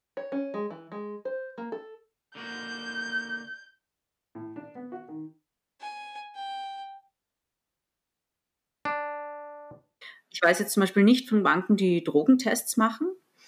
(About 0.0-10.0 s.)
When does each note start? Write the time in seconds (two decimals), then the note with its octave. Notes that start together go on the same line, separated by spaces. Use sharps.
0.17 C#5
0.32 C#4
0.54 G#3
0.71 E3
0.92 G#3
1.25 C5
1.58 A#3
1.72 A4
2.35 D3 A#3 F#4 G6
4.35 A2
4.56 D4
4.75 B3
4.92 F#4
5.08 D#3
5.80 G#5
6.35 G5
8.85 D4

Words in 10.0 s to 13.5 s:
Ich weiß jetzt zum Beispiel nicht von Banken, die Drogentests machen.